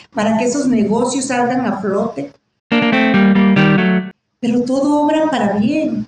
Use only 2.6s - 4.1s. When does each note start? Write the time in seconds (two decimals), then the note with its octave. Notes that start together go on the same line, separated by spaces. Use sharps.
2.72 A#3 D4
2.82 A#3
2.92 A3 C4
3.14 G3 A#3
3.35 G3 A#3
3.56 D#3 G3
3.78 F#3 A3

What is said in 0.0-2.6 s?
para que esos negocios salgan a flote,